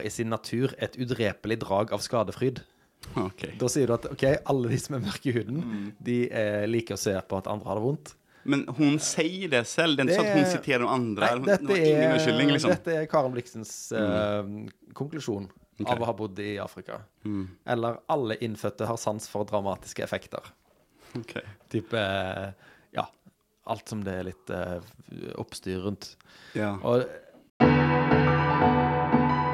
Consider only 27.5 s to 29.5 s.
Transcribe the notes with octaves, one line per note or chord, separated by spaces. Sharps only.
E2 D3 B3
E2 D3 B3
D6
B5
A5
E2 D3 B3 F#5
E2 D3 B3 A5
B5